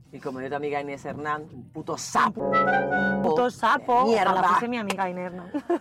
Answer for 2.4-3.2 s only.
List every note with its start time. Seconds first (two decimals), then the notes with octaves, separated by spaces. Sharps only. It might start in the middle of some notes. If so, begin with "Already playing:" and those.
Already playing: D2 C#3 G3
2.52 E5
2.66 F#5
2.71 G5
2.90 D2 C#3 G3 F#5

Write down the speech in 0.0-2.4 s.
Y como yo tu amiga Inés Hernán, un puto sapo.